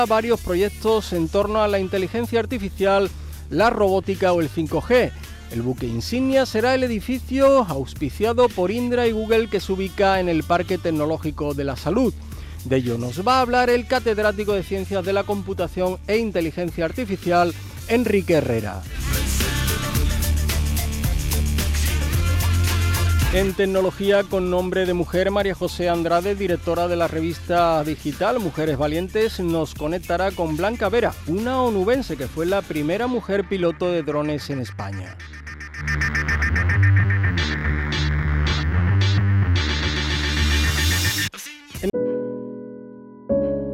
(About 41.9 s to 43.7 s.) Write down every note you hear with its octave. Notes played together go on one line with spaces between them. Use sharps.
B2 G#3 D4 B4
C#2 C#3 G#3 D4 C#5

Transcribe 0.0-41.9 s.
varios proyectos en torno a la inteligencia artificial, la robótica o el 5G. El buque insignia será el edificio auspiciado por Indra y Google que se ubica en el Parque Tecnológico de la Salud. De ello nos va a hablar el catedrático de Ciencias de la Computación e Inteligencia Artificial, Enrique Herrera. En tecnología con nombre de mujer, María José Andrade, directora de la revista digital Mujeres Valientes, nos conectará con Blanca Vera, una onubense que fue la primera mujer piloto de drones en España. En